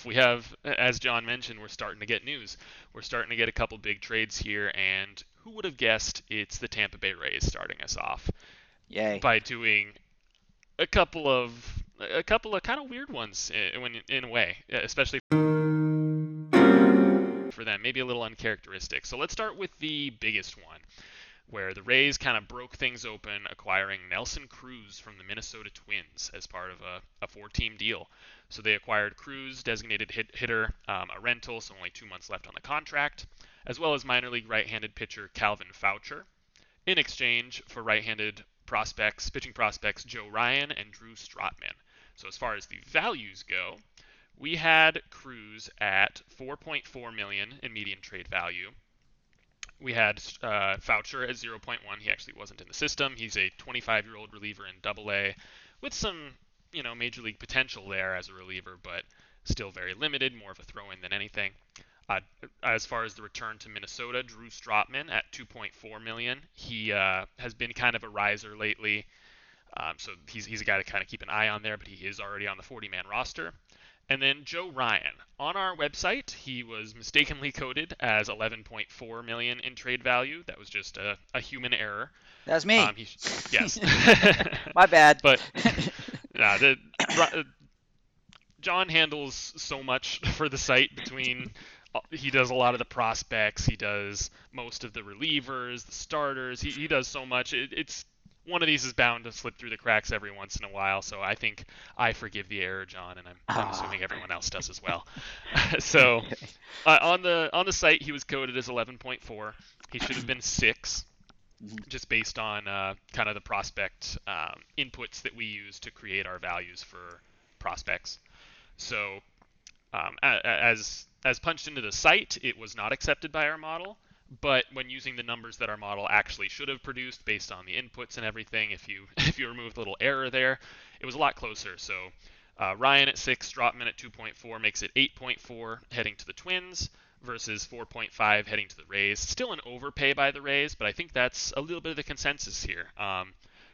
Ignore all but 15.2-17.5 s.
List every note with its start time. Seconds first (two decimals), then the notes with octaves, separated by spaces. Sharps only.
15.32 D#3
16.53 G3 A#3 C4 C#4 F4 F#4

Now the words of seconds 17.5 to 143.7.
for them, maybe a little uncharacteristic. So let's start with the biggest one where the Rays kind of broke things open, acquiring Nelson Cruz from the Minnesota Twins as part of a, a four team deal. So they acquired Cruz, designated hit, hitter, um, a rental, so only two months left on the contract, as well as minor league right handed pitcher Calvin Faucher, in exchange for right handed prospects, pitching prospects Joe Ryan and Drew Strotman. So as far as the values go, we had Cruz at 4.4 million in median trade value, we had uh, Faucher at 0.1. He actually wasn't in the system. He's a 25-year-old reliever in Double A, with some, you know, major league potential there as a reliever, but still very limited, more of a throw-in than anything. Uh, as far as the return to Minnesota, Drew Strotman at 2.4 million. He uh, has been kind of a riser lately, um, so he's he's a guy to kind of keep an eye on there. But he is already on the 40-man roster. And then Joe Ryan. On our website, he was mistakenly coded as 11.4 million in trade value. That was just a, a human error. That's me. Um, he, yes. My bad. But nah, the, John handles so much for the site between he does a lot of the prospects, he does most of the relievers, the starters. He, he does so much. It, it's one of these is bound to slip through the cracks every once in a while. So I think I forgive the error, John, and I'm, I'm assuming everyone else does as well. so uh, on the on the site, he was coded as 11.4. He should have been six, mm-hmm. just based on uh, kind of the prospect um, inputs that we use to create our values for prospects. So um, as as punched into the site, it was not accepted by our model. but when using the numbers that our model actually should have produced based on the inputs and everything, if you if you remove the little error there, it was a lot closer. So uh, Ryan at six, Strotman at 2.4 makes it 8.4 heading to the Twins versus 4.5 heading to the Rays. Still an overpay by the Rays, but I think that's a little bit of the consensus here. Um,